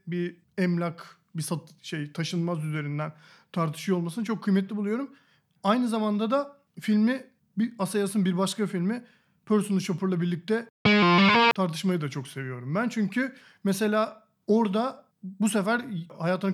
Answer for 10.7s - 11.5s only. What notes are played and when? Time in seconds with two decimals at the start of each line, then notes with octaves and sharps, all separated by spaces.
10.86 G#3
11.02 F3
11.18 G3
11.28 G#3
11.34 A#3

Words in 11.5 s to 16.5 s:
tartışmayı da çok seviyorum ben. Çünkü mesela orada bu sefer hayatını